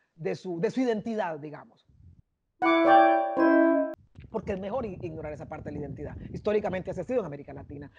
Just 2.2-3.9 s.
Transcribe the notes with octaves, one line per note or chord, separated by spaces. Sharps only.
E4 F#5 D6
C#5 D5 G5
C#4 E4 C5 D#5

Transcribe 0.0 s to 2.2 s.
de su, de su identidad, digamos.